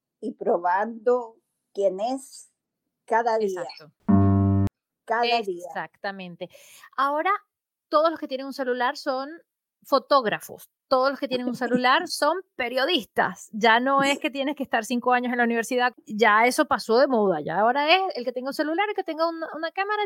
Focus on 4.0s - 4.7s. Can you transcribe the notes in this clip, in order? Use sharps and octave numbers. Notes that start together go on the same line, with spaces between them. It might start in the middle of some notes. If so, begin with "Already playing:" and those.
G2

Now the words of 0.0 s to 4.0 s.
y probando quién es cada día.